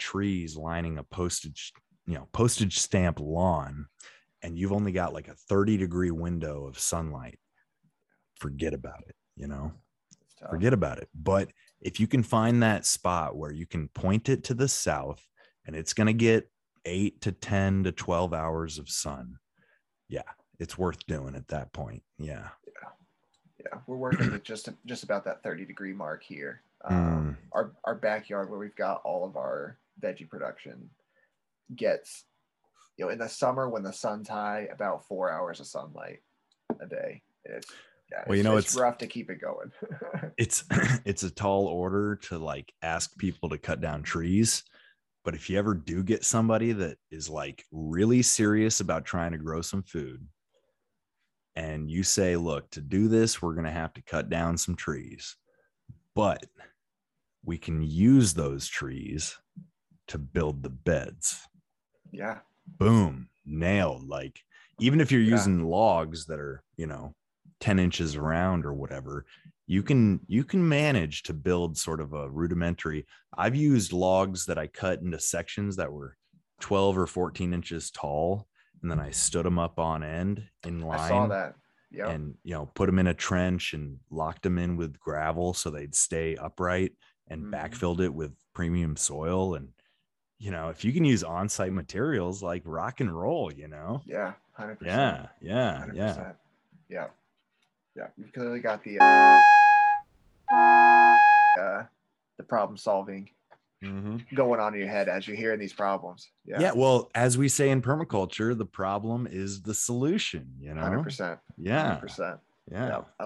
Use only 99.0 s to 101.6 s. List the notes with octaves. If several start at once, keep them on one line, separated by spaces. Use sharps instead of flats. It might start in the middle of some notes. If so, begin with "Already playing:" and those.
Already playing: G#3 C#4 F#4 G#5
B3 F4 G#5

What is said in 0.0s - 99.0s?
trees lining a postage, you know, postage stamp lawn and you've only got like a 30 degree window of sunlight, forget about it, you know forget about it. But if you can find that spot where you can point it to the south and it's going to get eight to 10 to 12 hours of sun, yeah, it's worth doing at that point. Yeah. Yeah, we're working with just just about that 30 degree mark here. Mm. Um, Our our backyard where we've got all of our veggie production gets, you know, in the summer when the sun's high, about four hours of sunlight a day. It's yeah, Well, you know, it's, it's- rough to keep it going. It's it's a tall order to like ask people to cut down trees. But if you ever do get somebody that is like really serious about trying to grow some food, and you say, look, to do this, we're going to have to cut down some trees, but we can use those trees to build the beds. yeah, Boom, nailed. Like, even if you're Yeah. using logs that are, you know, 10 inches around or whatever, you can you can manage to build sort of a rudimentary. I've used logs that I cut into sections that were 12 or 14 inches tall, and then I stood them up on end in line I saw that. Yeah, and you know put them in a trench and locked them in with gravel so they'd stay upright and Mhm. backfilled it with premium soil and you know if you can use on-site materials like rock and roll you know yeah, hundred percent. yeah yeah yeah 100%. Yeah. Yeah. You've clearly got the